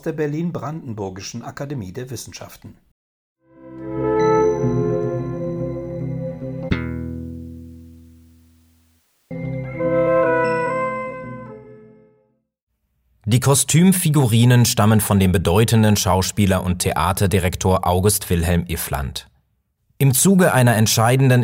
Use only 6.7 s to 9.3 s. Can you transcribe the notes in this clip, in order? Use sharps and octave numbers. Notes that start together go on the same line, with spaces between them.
E2 B2